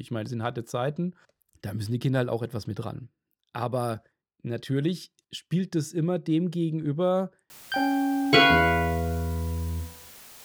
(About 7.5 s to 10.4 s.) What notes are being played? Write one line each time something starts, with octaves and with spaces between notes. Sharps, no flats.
C#4 G5 G6
B4 F5 C#6
E2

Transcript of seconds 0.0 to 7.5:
Ich meine, es sind harte Zeiten, da müssen die Kinder halt auch etwas mit ran. Aber natürlich spielt es immer dem gegenüber,